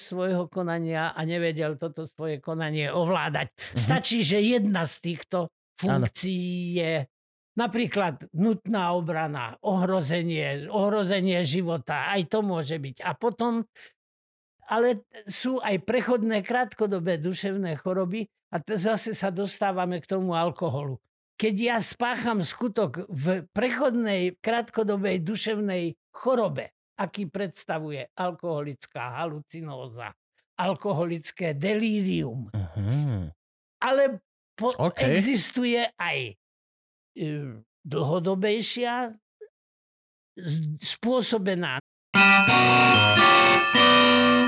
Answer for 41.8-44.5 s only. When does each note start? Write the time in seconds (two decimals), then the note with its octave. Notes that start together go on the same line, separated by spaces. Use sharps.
42.15 G3 G4 F6 D#7 E7
42.48 B2 F#4 A#4
42.94 G#2 G7
43.17 F4 G4 C#5 D6 A6
43.75 B3 D5 A#6 G7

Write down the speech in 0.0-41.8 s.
svojho konania a nevedel toto svoje konanie ovládať. Stačí, že jedna z týchto funkcií je napríklad nutná obrana, ohrozenie, ohrozenie života, aj to môže byť. A potom ale sú aj prechodné krátkodobé duševné choroby a te zase sa dostávame k tomu alkoholu. Keď ja spácham skutok v prechodnej krátkodobej duševnej chorobe, aký predstavuje alkoholická halucinóza, alkoholické delírium, Uh-huh. ale po, OK. existuje aj e, dlhodobejšia spôsobená